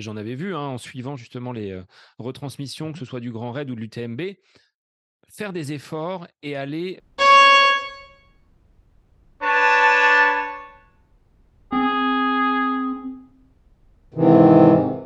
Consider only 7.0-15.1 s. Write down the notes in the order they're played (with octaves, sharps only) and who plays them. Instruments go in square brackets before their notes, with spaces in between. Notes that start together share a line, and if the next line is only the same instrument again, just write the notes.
[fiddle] C#5
[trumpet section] D4 B4 C#5 A5
[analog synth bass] C4 [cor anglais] G#4
[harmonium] G#2 C3 D#3 E3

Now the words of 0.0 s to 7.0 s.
j'en avais vu hein, en suivant justement les retransmissions, que ce soit du Grand Raid ou de l'UTMB, faire des efforts et aller